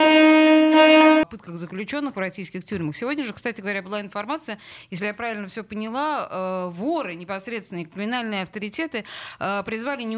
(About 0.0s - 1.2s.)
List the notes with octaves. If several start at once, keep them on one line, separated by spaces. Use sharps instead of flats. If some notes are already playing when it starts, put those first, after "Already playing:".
Already playing: D#4
D#4